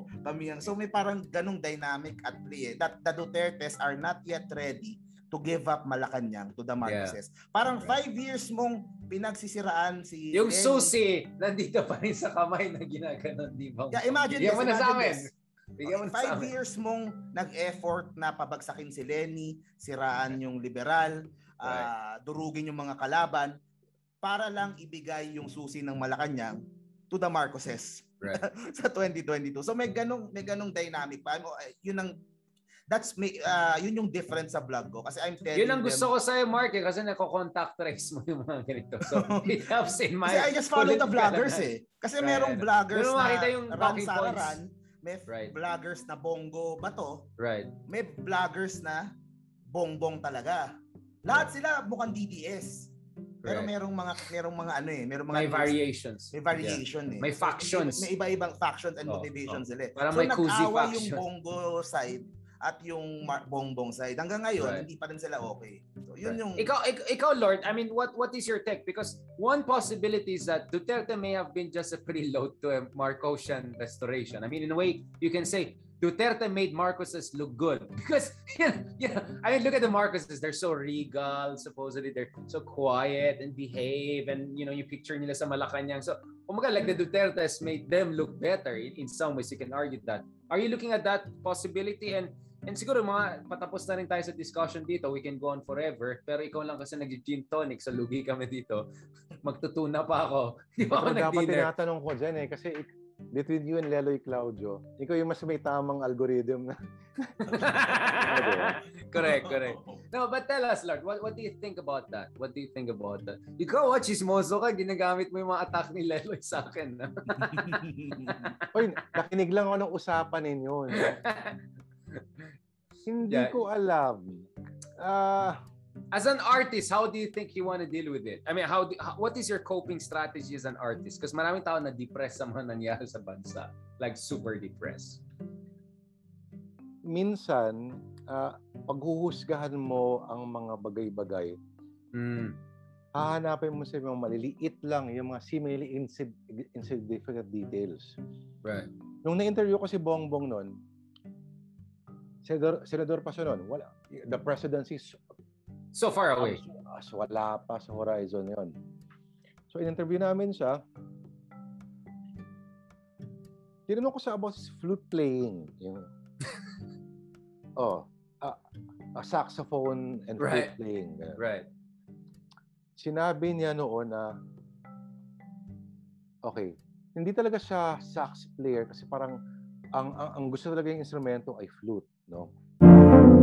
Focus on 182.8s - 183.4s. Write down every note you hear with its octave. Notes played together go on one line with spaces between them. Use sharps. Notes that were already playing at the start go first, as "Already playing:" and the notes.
Already playing: F2 D3 F3 A#3 C4
C4
B3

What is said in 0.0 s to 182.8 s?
kami ang, so may parang ganong dynamic at play eh, that the Dutertes are not yet ready to give up Malacanang to the Marcoses. Parang five years mong pinagsisiraan si Yung Lenny. susi, nandito pa rin sa kamay na ginaganon, di ba? Yeah, imagine Bigyan this, mo na sa imagine amin. this. Bigyan mo na sa Five amin. years mong nag-effort na pabagsakin si Lenny, siraan yung liberal, ah, durugin yung mga kalaban, para lang ibigay yung susi ng Malacanang to the Marcoses Right. sa 2022. So may ganong may ganong dynamic pa. Eh, yun ang that's may ah, yun yung difference sa vlog ko kasi I'm telling Yun ang gusto them, ko sa'yo, Mark, eh, kasi nako-contact trace mo yung mga ganito. So, it helps in my... kasi I just follow the vloggers eh. Kasi Right, merong vloggers mo na yung Ran talking Sara points. Ran, may Right. vloggers na Bongo Bato, Right. may vloggers na bongbong talaga. Lahat sila mukhang DDS. Pero Right. merong mga merong mga ano eh, merong mga May variations. may variation eh. May factions. May, may iba-ibang factions and Oh, motivations sila eh. Parang so may cozy nag-away yung faction. bongo side at yung bongbong side. Hanggang ngayon, Right. hindi pa rin sila okay. So yun Right. yung Ikaw, ik- ikaw, Lord, I mean, what what is your take? Because one possibility is that Duterte may have been just a preload to a Marcosian restoration. I mean, in a way, you can say Duterte made Marcoses look good because you know, you know, I mean, look at the Marcoses. They're so regal. Supposedly, they're so quiet and behave, and you know, you picture nila sa Malacanang. So, umaga, like the Dutertes made them look better. In, in some ways, you can argue that. Are you looking at that possibility? And And siguro mga patapos na rin tayo sa discussion dito, we can go on forever. Pero ikaw lang kasi nag-gin tonic, so lugi kami dito. Magtutuna pa ako. Di ba ako Pero dapat nag-dinner? tinatanong ko dyan eh. Kasi between you and Leloy Claudio, ikaw yung mas may tamang algorithm na. correct, correct. No, but tell us, Lord, what, what do you think about that? What do you think about that? Ikaw, what, chismoso ka, ginagamit mo yung mga attack ni Leloy sa akin. Oy, nakinig lang ako ng usapan ninyo. Hindi Yeah. ko alam. Ah, As an artist, how do you think you want to deal with it? I mean, how, do, how what is your coping strategy as an artist? Because maraming tao na depressed sa mga nangyari sa bansa. Like super depressed. minsan, ah, paghuhusgahan mo ang mga bagay-bagay, Mm. hahanapin mo sa mga maliliit lang, yung mga seemingly insig- insignificant details. Right. Nung na-interview ko si Bongbong noon, Senador, Senador pa siya noon, wala, the presidency is So far away. as wala pa sa horizon yon. So in-interview namin siya. Tinanong ko siya about his flute playing. Yung, oh, a, a saxophone and Right. flute playing. ganun. Right. Sinabi niya noon na, okay, hindi talaga siya sax player kasi parang ang, ang, ang gusto talaga yung instrumento ay flute, no?